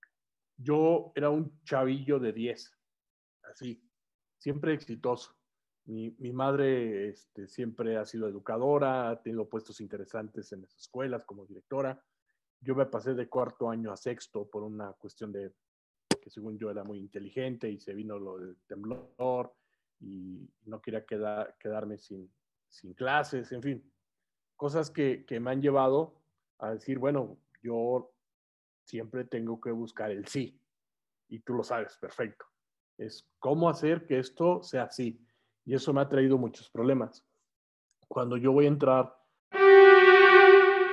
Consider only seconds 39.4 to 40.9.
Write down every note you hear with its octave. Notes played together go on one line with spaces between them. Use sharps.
F#4 G4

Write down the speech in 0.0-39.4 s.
Yo era un chavillo de 10, así, siempre exitoso. Mi, mi madre este, siempre ha sido educadora, ha tenido puestos interesantes en las escuelas como directora. Yo me pasé de cuarto año a sexto por una cuestión de que según yo era muy inteligente y se vino lo del temblor y no quería quedar, quedarme sin, sin clases, en fin cosas que, me han llevado a decir, bueno, yo siempre tengo que buscar el sí. Y tú lo sabes, perfecto. Es cómo hacer que esto sea así. Y eso me ha traído muchos problemas. Cuando yo voy a entrar